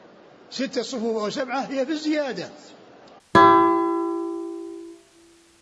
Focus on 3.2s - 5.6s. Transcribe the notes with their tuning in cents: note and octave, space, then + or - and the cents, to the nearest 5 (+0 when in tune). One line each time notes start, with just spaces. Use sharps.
E4 +35 G4 +0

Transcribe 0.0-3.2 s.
ستة صفوف أو سبعة هي في الزيادة.